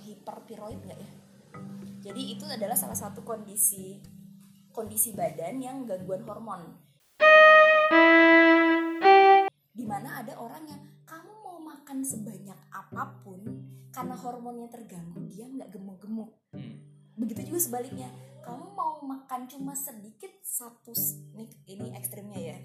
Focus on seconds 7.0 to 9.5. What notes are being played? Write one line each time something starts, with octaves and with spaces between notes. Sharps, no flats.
D#5
E4
G4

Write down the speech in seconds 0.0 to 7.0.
hipertiroid nggak ya jadi itu adalah salah satu kondisi kondisi badan yang gangguan hormon